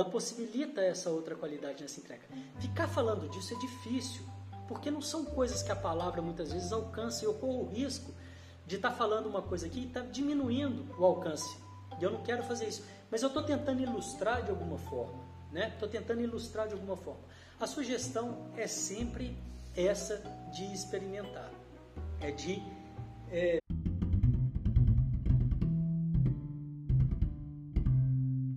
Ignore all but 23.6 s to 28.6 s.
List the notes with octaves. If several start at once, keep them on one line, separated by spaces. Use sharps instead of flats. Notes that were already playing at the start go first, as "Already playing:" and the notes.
E2
F2
F2
G2
B2
C3
F2
A2
B2
A2
C3
D3
D3
C3
B2
D3
E3
C3
D3
C3
E3
E3
D3
D3
C3